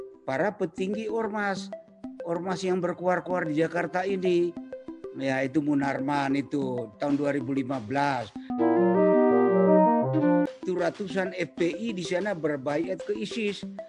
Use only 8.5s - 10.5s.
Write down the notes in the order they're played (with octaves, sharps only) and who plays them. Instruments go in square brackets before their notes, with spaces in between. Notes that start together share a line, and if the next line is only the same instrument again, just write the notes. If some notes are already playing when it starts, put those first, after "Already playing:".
Already playing: [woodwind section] B3
[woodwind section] A#2 [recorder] E4
[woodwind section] F#3 [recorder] F4
[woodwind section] D#4 [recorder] G4
[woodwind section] B3
A#2
F#3
D#4
A#3
C3
[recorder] D#4
[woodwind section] F3 [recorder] D4